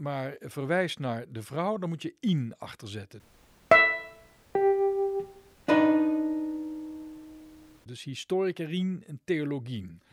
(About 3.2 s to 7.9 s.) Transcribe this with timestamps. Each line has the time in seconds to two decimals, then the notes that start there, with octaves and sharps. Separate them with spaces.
3.71 E5
4.55 G4 G5
5.68 D4 D#4 B4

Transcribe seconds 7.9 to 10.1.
Dus historikerien en theologien.